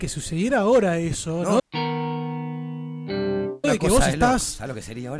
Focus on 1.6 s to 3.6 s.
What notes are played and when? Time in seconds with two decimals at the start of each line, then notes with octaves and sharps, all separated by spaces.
1.74 D#3 B3 A#4
3.08 B1 F2 C3 G3 D4 G4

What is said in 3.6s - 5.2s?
una De que vos estás, ¿Sabes lo que sería ahora?